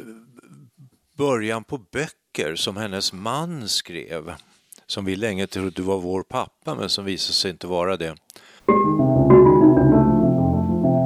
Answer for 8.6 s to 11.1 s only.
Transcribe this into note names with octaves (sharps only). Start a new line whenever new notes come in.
G#3 G4
D#3
C3
C#2
G#3 F#4
D#3 F4
C3 D#4
C#2 D4
A3
F3
C3
F2
A3
F3
C3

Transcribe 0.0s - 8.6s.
början på böcker som hennes man skrev, som vi länge trodde var vår pappa, men som visade sig inte vara det.